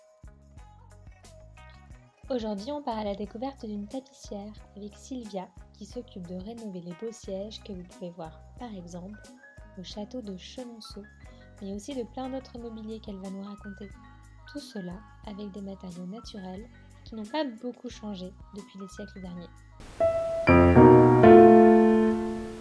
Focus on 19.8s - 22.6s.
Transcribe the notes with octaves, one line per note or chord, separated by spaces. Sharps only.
E5
F2 D7
B2 A#3 D#4
A3 F4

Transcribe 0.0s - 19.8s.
Aujourd'hui, on part à la découverte d'une tapissière avec Sylvia qui s'occupe de rénover les beaux sièges que vous pouvez voir par exemple au château de Chenonceau, mais aussi de plein d'autres mobiliers qu'elle va nous raconter. Tout cela avec des matériaux naturels qui n'ont pas beaucoup changé depuis les siècles derniers.